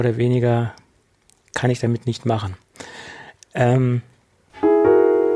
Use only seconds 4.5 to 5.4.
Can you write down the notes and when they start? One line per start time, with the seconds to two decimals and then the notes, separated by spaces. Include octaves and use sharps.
4.63 E4 G#4
4.85 F#4 A#4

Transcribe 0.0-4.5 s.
oder weniger kann ich damit nicht machen. Ähm,